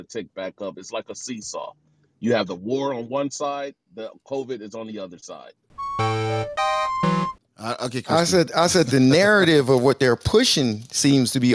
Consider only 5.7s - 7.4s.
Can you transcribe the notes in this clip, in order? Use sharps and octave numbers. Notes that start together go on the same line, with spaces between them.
C#6
A2 A4 G5
D5
D#5 G5 C6 D#6
E3 F#3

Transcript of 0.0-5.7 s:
tick back up. It's like a seesaw. You have the war on one side, the COVID is on the other side.